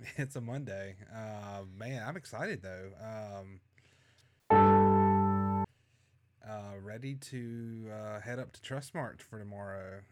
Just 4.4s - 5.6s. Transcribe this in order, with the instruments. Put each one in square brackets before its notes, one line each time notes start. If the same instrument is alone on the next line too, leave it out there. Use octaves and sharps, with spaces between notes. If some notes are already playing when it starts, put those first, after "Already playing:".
[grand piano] G2 G3 A4